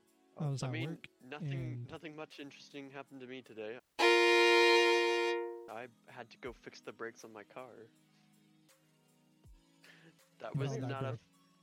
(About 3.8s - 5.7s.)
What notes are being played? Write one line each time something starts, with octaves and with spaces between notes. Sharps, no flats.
F4 A#4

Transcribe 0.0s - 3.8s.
I was I at mean, work. nothing, and- nothing much interesting happened to me today.